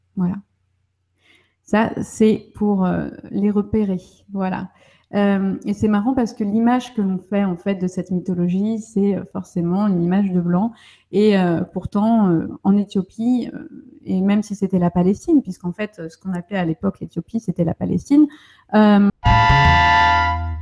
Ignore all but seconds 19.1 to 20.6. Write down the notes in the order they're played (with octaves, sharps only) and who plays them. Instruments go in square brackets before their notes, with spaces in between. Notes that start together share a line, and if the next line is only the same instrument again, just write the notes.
[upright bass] A2 G#3 [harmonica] F5 A5 B5
[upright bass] C#3
E2